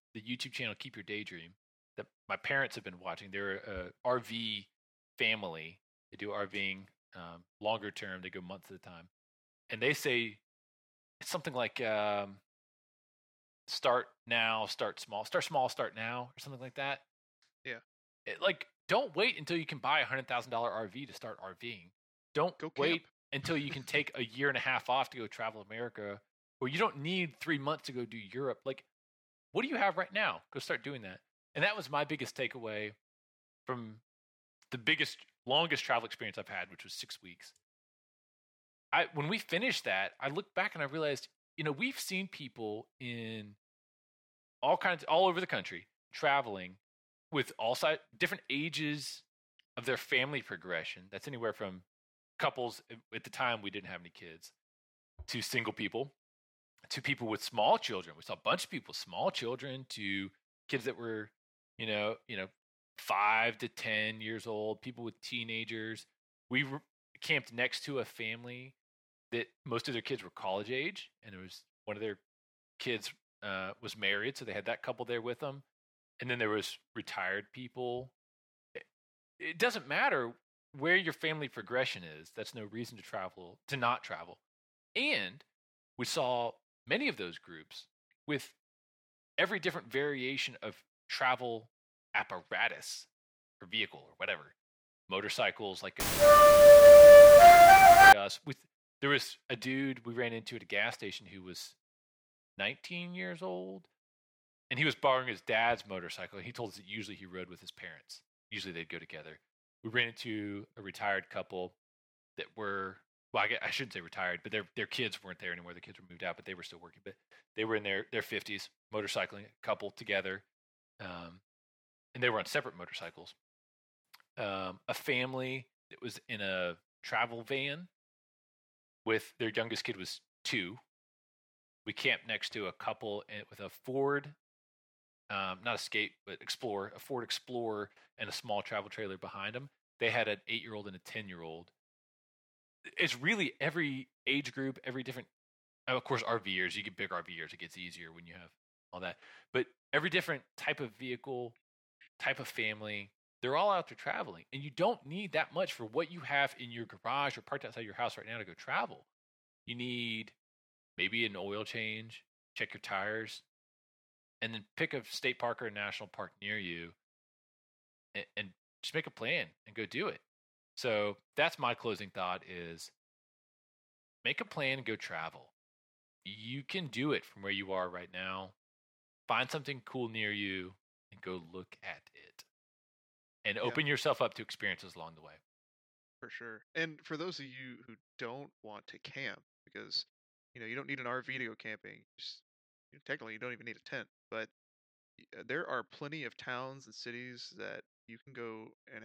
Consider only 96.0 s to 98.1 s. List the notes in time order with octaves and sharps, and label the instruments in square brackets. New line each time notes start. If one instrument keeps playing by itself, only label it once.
[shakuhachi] D5
D5
F5
G5
F5
G5